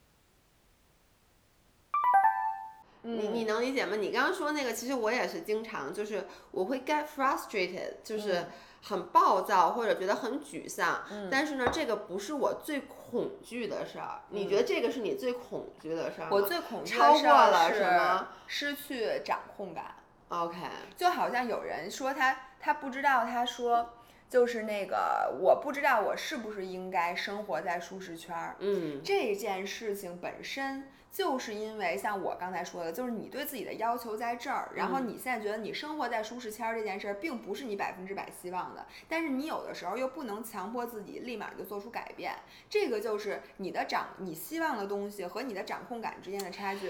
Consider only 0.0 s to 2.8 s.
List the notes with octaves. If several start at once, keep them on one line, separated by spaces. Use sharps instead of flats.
D6
B5
G5
A5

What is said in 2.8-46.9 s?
你你能理解吗？你刚刚说那个，其实我也是经常，就是我会 get frustrated，就是 很暴躁或者觉得很沮丧。但是呢，这个不是我最恐惧的事儿。你觉得这个是你最恐惧的事儿吗？我最恐惧超的事儿过了是什么失去掌控感。？OK，就好像有人说他他不知道，他说就是那个我不知道我是不是应该生活在舒适圈儿。嗯，这件事情本身就是因为像我刚才说的，就是你对自己的要求在这儿，然后嗯你现在觉得你生活在舒适圈儿这件事儿，并不是你百分之百希望的，但是你有的时候又不能强迫自己立马就做出改变，这个就是你的掌你希望的东西和你的掌控感之间的差距。